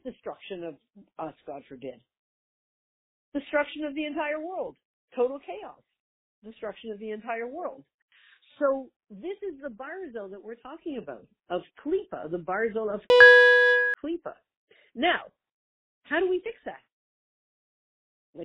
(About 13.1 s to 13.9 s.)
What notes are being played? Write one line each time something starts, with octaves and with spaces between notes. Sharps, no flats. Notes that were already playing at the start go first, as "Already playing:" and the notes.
Already playing: B4
G#6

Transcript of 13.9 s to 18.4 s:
Klipa. Now, how do we fix that? What